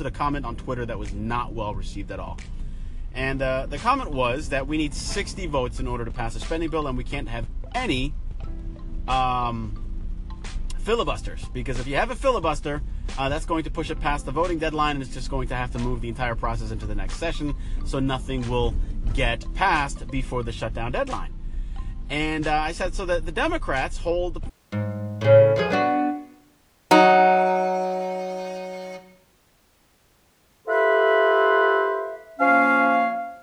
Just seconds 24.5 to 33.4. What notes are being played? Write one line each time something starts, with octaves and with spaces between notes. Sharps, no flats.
G#2
A2 C#3
E2 F3 G#4
B3 D4 F#4
F#3 D#4
F4 G4 A4 B4 C5 E5
F3 A#3 C#4 C#5 F5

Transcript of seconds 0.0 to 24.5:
a comment on Twitter that was not well received at all. And uh, the comment was that we need 60 votes in order to pass a spending bill, and we can't have any um, filibusters because if you have a filibuster, uh, that's going to push it past the voting deadline, and it's just going to have to move the entire process into the next session, so nothing will get passed before the shutdown deadline. And uh, I said, so that the Democrats hold